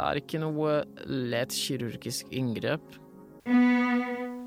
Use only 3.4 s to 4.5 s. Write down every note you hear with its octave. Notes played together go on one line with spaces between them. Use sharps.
B3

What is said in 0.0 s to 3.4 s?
er ikke noe lett kirurgisk inngrep,